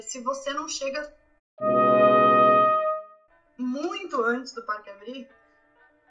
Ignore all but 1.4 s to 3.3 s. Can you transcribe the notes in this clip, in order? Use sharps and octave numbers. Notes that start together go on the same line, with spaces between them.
C#2 B2 G#3 D#5